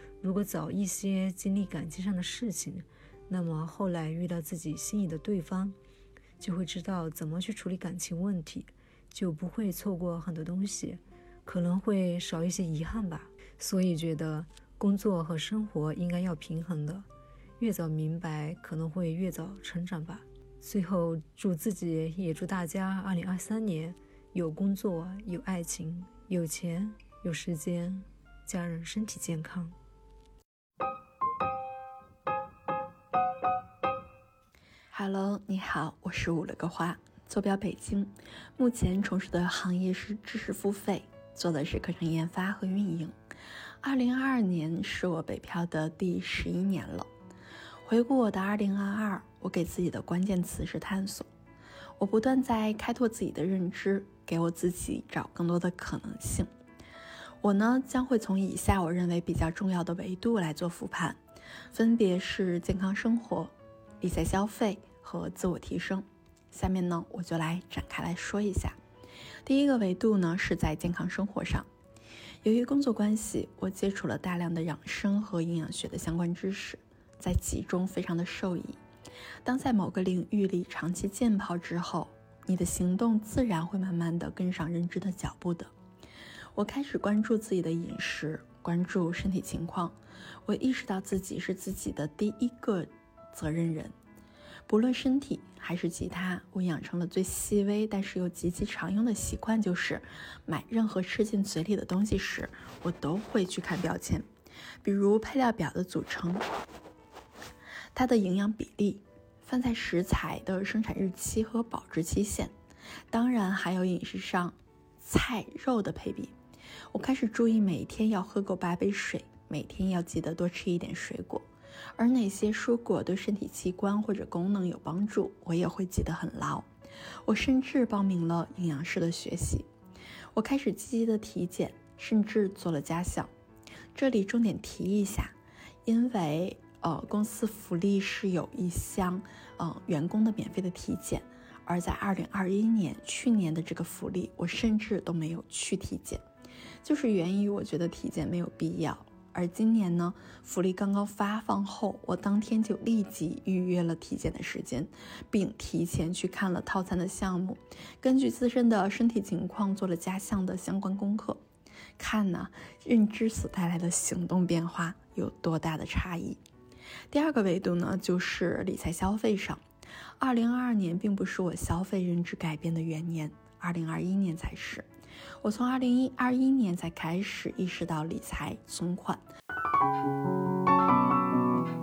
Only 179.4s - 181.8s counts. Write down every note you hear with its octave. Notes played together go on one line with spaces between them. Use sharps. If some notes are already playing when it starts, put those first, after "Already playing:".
F#6
E6
D6
C#6
C#3 G5 B5
C#3
F#3
F#3
C#4 A5 C#6
E6
B2 B5 D6
B2 C#6 E6
B2
E3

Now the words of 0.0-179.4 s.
如果早一些经历感情上的事情，那么后来遇到自己心仪的对方，就会知道怎么去处理感情问题。就不会错过很多东西，可能会少一些遗憾吧。所以觉得工作和生活应该要平衡的，越早明白，可能会越早成长吧。最后祝自己也祝大家，二零二三年有工作、有爱情、有钱、有时间，家人身体健康。Hello，你好，我是五了个花。坐标北京，目前从事的行业是知识付费，做的是课程研发和运营。二零二二年是我北漂的第十一年了。回顾我的二零二二，我给自己的关键词是探索。我不断在开拓自己的认知，给我自己找更多的可能性。我呢将会从以下我认为比较重要的维度来做复盘，分别是健康生活、理财消费和自我提升。下面呢，我就来展开来说一下。第一个维度呢，是在健康生活上。由于工作关系，我接触了大量的养生和营养学的相关知识，在其中非常的受益。当在某个领域里长期浸泡之后，你的行动自然会慢慢的跟上认知的脚步的。我开始关注自己的饮食，关注身体情况。我意识到自己是自己的第一个责任人。不论身体还是其他，我养成了最细微但是又极其常用的习惯，就是买任何吃进嘴里的东西时，我都会去看标签，比如配料表的组成、它的营养比例、饭菜食材的生产日期和保质期限，当然还有饮食上菜肉的配比。我开始注意每天要喝够八杯水，每天要记得多吃一点水果。而哪些蔬果对身体器官或者功能有帮助，我也会记得很牢。我甚至报名了营养师的学习，我开始积极的体检，甚至做了家项。这里重点提一下，因为呃，公司福利是有一项，呃，员工的免费的体检。而在二零二一年，去年的这个福利，我甚至都没有去体检，就是源于我觉得体检没有必要。而今年呢，福利刚刚发放后，我当天就立即预约了体检的时间，并提前去看了套餐的项目，根据自身的身体情况做了加项的相关功课，看呢认知所带来的行动变化有多大的差异。第二个维度呢，就是理财消费上。二零二二年并不是我消费认知改变的元年，二零二一年才是。我从二零一二一年才开始意识到理财存款，